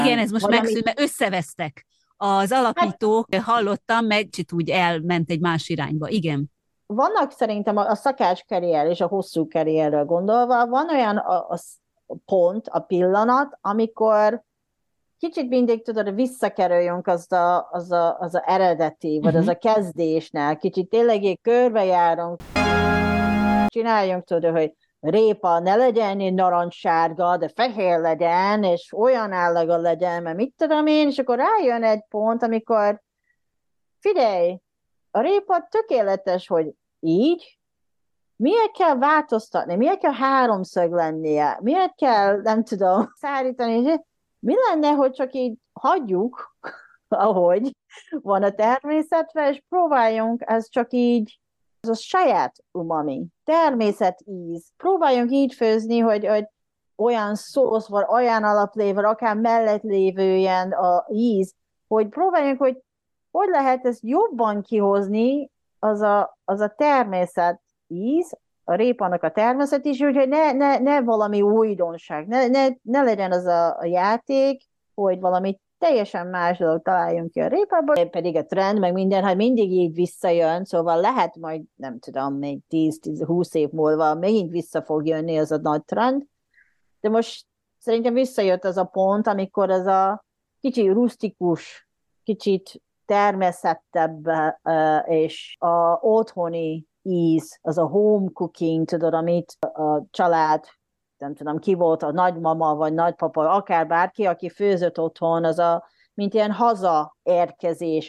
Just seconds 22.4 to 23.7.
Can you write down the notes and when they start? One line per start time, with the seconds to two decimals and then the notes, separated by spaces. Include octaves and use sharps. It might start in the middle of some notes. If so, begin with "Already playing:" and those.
22.56 F2 G#3 F5 G#5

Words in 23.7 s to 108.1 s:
csináljunk, tudod, hogy répa ne legyen narancssárga, de fehér legyen, és olyan állaga legyen, mert mit tudom én, és akkor rájön egy pont, amikor figyelj, a répa tökéletes, hogy így, miért kell változtatni, miért kell háromszög lennie, miért kell, nem tudom, szárítani, mi lenne, hogy csak így hagyjuk, ahogy van a természetben, és próbáljunk ez csak így az a saját umami, természet íz. Próbáljunk így főzni, hogy, hogy olyan szósz, vagy olyan alaplével, akár mellett lévő ilyen a íz, hogy próbáljunk, hogy hogy lehet ezt jobban kihozni, az a, az a természet íz, a répanak a természet is, úgyhogy ne, ne, ne valami újdonság, ne, ne, ne legyen az a, a játék, hogy valami teljesen más dolog találjunk ki a répából, pedig a trend, meg minden, hát mindig így visszajön, szóval lehet majd, nem tudom, még 10-20 év múlva megint vissza fog jönni az a nagy trend, de most szerintem visszajött az a pont, amikor az a kicsit rustikus, kicsit természettebb és a otthoni íz, az a home cooking, tudod, amit a család nem tudom, ki volt a nagymama, vagy nagypapa, akár bárki, aki főzött otthon, az a, mint ilyen hazaérkezés,